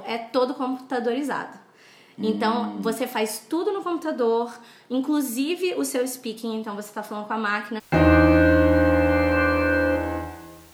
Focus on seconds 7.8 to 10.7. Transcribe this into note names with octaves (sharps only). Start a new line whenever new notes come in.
E2 D4 D#4 C5